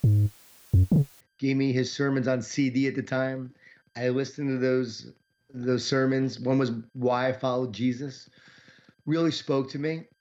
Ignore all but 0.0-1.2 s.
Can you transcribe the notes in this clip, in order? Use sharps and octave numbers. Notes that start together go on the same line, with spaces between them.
G#2
E2
F#2
D3
C#3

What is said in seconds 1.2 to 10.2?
gave me his sermons on CD at the time. I listened to those those sermons. One was Why I Followed Jesus. Really spoke to me